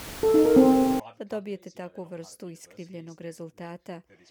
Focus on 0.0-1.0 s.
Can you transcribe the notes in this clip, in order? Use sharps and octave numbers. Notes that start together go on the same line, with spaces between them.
A4
D#4
A#4
C4